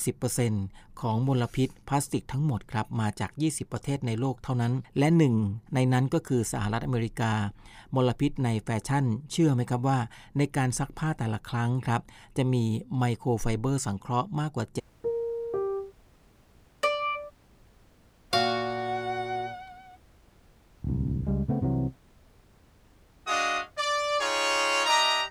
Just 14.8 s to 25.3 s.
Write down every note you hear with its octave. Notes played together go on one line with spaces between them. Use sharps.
A#4
G4
D5
A#2 F#4 F5 F#5
D1 C2
C#2 G3 G#3
C#3 A3 B3 C4
C2 C3 E3 F#3
G#3 D4 F#4 D#5 F5 D#6
D5
D#4 F4 G4 G#4 C#5
D4 G4 D#5 E5 A#5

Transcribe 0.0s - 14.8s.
80%ของมลพิษพลาสติกทั้งหมดครับมาจาก 20 ประเทศในโลกเท่านั้น และหนึ่ง ในนั้นก็คือสหรัฐอเมริกามลพิษในแฟชั่น เชื่อไหมครับว่าในการซักผ้าแต่ละครั้งครับจะมีไมโครไฟเบอร์สังเคราะห์มากกว่า